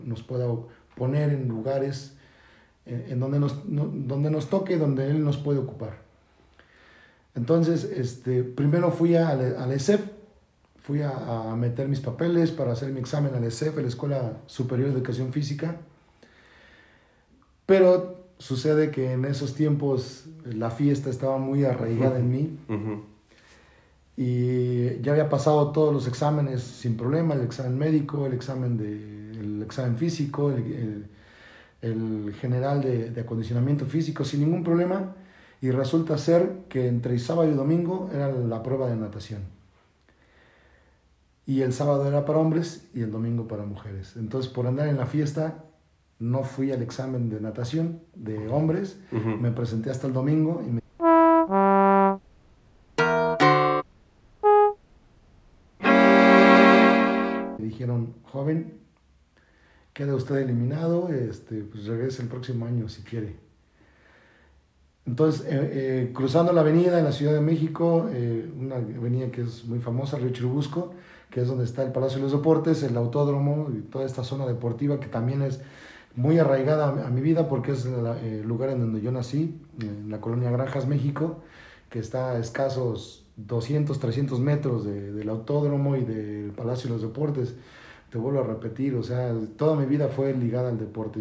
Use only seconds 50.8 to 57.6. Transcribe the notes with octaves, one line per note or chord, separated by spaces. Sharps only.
E4
G3
E2 A#4
D3 F#4 C5
G#4
G3 A#3 C#4 E4 G4